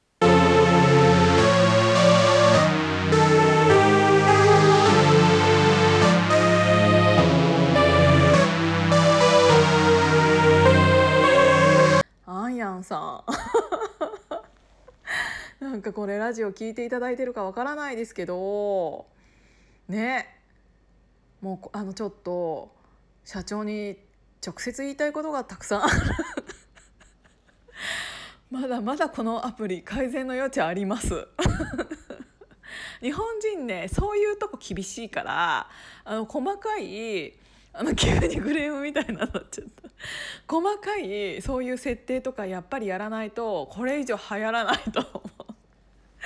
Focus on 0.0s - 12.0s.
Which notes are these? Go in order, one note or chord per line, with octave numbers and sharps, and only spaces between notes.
F2 C#3 F3 A4
A2 F3 C#5
D5
F#2 D#3 D#5
A4
G#2 D#3 G4
G#4
G2 D3 F3 A4
G#2 F3 D5
D#5
F2 C#3 E3
D5
G2 E3 C#5
D5
B4
F#2 D#3 A#4
F#2 D#3 C5
C#5